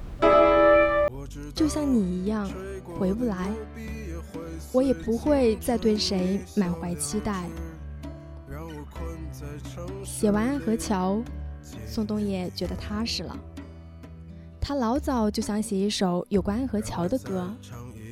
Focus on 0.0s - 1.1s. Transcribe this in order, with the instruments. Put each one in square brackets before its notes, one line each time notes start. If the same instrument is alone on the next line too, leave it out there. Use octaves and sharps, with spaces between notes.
[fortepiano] E4 G#4 [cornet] D5